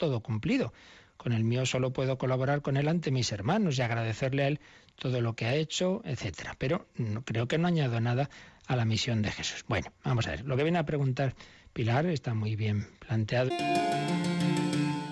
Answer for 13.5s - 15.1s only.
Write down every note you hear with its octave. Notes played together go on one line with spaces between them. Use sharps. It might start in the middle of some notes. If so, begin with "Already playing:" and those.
Already playing: F4
D3
G#3
D3
F3
F3
D3
D3
D3